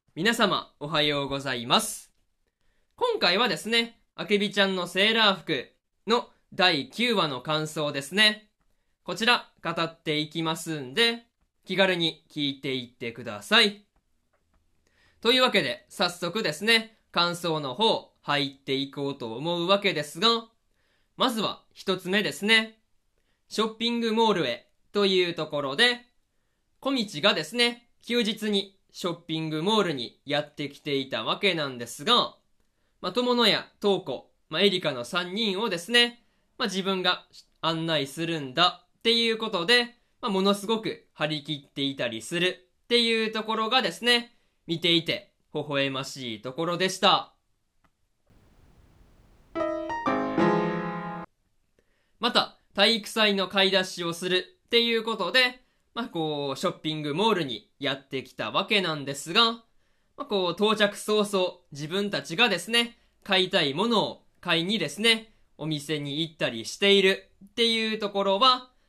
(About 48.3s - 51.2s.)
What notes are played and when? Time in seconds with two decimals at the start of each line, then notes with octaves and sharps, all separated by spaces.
49.55 E4 D#5
49.89 A#5
50.06 G#1 C4 D6
50.38 E3 F3 G#3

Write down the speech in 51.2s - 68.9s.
また、体育祭の買い出しをするっていうことで、まあ、こう、ショッピングモールにやってきたわけなんですが、まあ、こう、到着早々、自分たちがですね、買いたいものを買いにですね、お店に行ったりしているっていうところは、